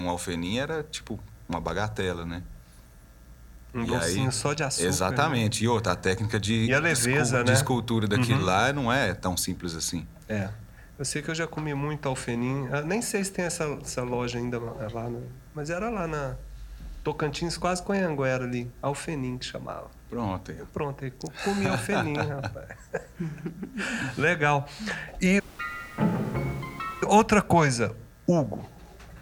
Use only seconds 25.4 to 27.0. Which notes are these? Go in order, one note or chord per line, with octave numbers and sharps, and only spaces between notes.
D#6 F6 A#6 B6 C#7
A#2 D3 E3 F3 G#3 A3
C3
C2 C#3 F4 C#7
C6
C#6 E6 A#6